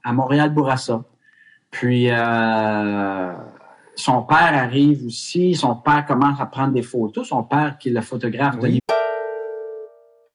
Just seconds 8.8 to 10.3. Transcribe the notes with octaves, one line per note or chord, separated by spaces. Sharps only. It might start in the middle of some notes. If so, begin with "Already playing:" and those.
A4 A#4 D5 E5 G5 A5